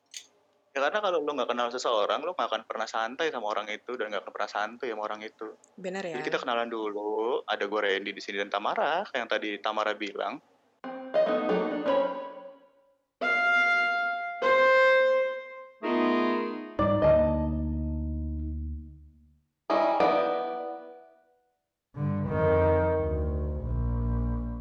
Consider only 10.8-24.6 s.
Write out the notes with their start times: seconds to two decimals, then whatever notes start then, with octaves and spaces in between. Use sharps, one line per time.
10.84 C4
11.14 D#5 F5
11.26 A3 B3 D#4
11.49 F#3 A#3 D#4 A4
11.71 D4
11.86 C#4 D4 C5 C#5 B5
13.21 F5
14.42 C5
15.83 A3 B3 D#4 F4 G#4 A#4
16.79 G#2 G3 D#4 D5
17.02 D2 D3 A#3 D#5 A5
19.70 G3 C#4 D#4 E4 G#4
20.00 B3 E4 D5 D#5 G5
21.95 G2 D3
22.28 F2 D#3
23.00 D2
23.61 A#1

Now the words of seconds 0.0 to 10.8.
Ya karena kalau lu nggak kenal seseorang, lu nggak akan pernah santai sama orang itu dan nggak akan pernah santuy sama orang itu. Bener ya? Jadi kita kenalan dulu. Ada gue Randy di sini dan Tamara, kayak yang tadi Tamara bilang.